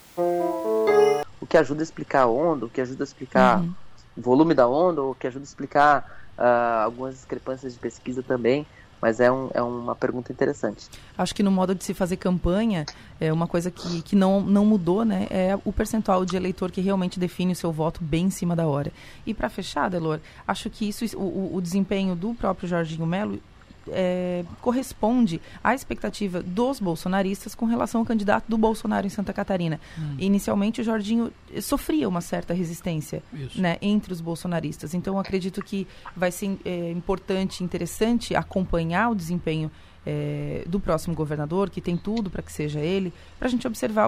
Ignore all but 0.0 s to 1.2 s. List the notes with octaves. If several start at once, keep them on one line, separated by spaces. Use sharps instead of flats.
F3
E4
A3
D3 G#4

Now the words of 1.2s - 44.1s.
o que ajuda a explicar a onda, o que ajuda a explicar uhum. o volume da onda, o que ajuda a explicar uh, algumas discrepâncias de pesquisa também. Mas é, um, é uma pergunta interessante. Acho que no modo de se fazer campanha, é uma coisa que, que não, não mudou, né? É o percentual de eleitor que realmente define o seu voto bem em cima da hora. E para fechar, Delor, acho que isso, o, o desempenho do próprio Jorginho Melo é, corresponde à expectativa dos bolsonaristas com relação ao candidato do Bolsonaro em Santa Catarina. Hum. Inicialmente, o Jorginho sofria uma certa resistência né, entre os bolsonaristas. Então, acredito que vai ser é, importante, interessante acompanhar o desempenho é, do próximo governador, que tem tudo para que seja ele, para a gente observar,